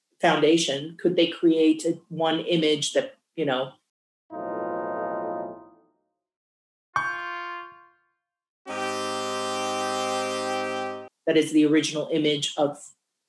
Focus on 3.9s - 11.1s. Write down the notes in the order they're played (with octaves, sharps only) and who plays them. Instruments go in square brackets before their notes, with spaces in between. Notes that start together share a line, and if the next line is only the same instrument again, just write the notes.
[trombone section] B1 F2 A2 E3 D#4 F4
[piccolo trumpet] F4 [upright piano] C#6 [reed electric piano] G6
[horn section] G#2 C4 D#4 G4